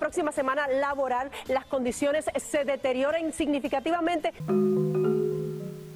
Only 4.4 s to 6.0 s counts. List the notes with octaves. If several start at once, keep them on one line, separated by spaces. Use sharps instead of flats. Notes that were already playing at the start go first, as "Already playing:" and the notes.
Already playing: D#3
G#3 F#4
D#3
F#4
A3 G#4
D#3
F#3